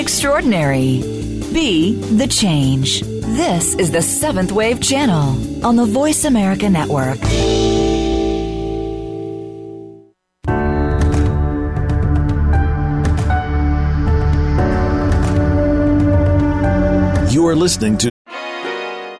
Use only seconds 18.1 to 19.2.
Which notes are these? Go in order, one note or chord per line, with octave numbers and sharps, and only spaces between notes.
B3 C#4 F4 G#4 D#5
G3 F#4 A#4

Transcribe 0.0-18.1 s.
extraordinary. Be the change. This is the Seventh Wave Channel on the Voice America Network. You are listening to